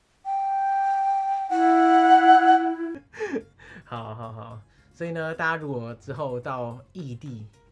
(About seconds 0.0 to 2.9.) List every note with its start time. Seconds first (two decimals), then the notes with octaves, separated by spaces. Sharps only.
0.25 G5
1.50 E4 F#5